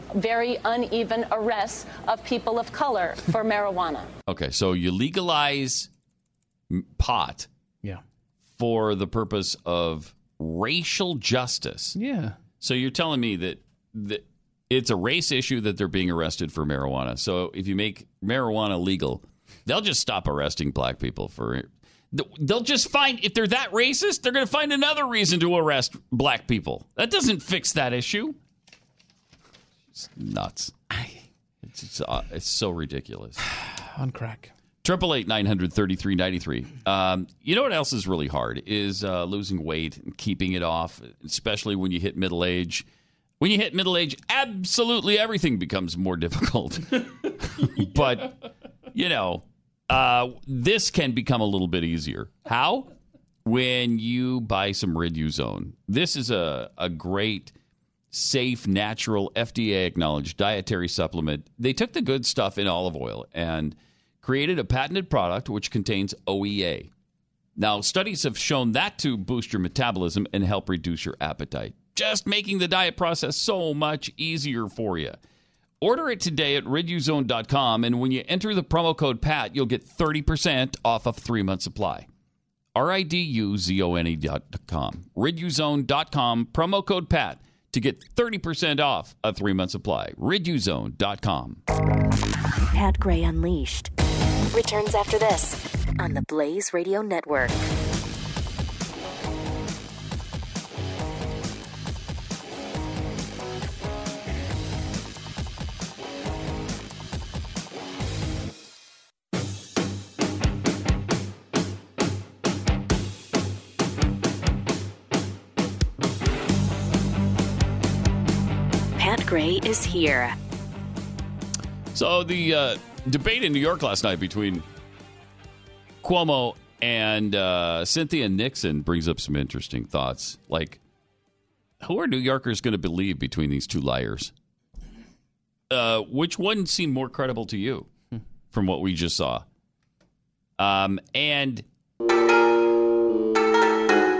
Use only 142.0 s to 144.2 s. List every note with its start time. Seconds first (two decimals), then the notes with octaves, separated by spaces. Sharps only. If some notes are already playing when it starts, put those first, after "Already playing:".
Already playing: A#2
142.09 G4 A4
142.29 G#4 A#4
143.09 A2
143.35 G4 A4
143.54 A#4
143.62 G4 A4
143.89 G#2 F#4 G#4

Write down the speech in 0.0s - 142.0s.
very uneven arrests of people of color for marijuana. okay, so you legalize pot Yeah. for the purpose of racial justice. Yeah. So you're telling me that, that it's a race issue that they're being arrested for marijuana. So if you make marijuana legal, they'll just stop arresting black people for they'll just find if they're that racist, they're going to find another reason to arrest black people. That doesn't fix that issue. It's nuts. It's it's, uh, it's so ridiculous. On crack. Triple eight nine hundred thirty three ninety three. Um, you know what else is really hard is uh, losing weight and keeping it off, especially when you hit middle age. When you hit middle age, absolutely everything becomes more difficult. but you know, uh, this can become a little bit easier. How? When you buy some Riduzone. This is a a great safe, natural, FDA acknowledged dietary supplement. They took the good stuff in olive oil and created a patented product which contains OEA. Now, studies have shown that to boost your metabolism and help reduce your appetite, just making the diet process so much easier for you. Order it today at riduzone.com, and when you enter the promo code PAT, you'll get 30% off of three month supply. R-I-D-U-Z-O-N-E dot com. Riduzone.com, promo code PAT to get 30% off a three-month supply. Riduzone.com. Pat Gray Unleashed returns after this on the Blaze Radio Network. Gray is here. So the uh, debate in New York last night between Cuomo and uh, Cynthia Nixon brings up some interesting thoughts. Like, who are New Yorkers going to believe between these two liars? Uh, which one seemed more credible to you from what we just saw? Um, and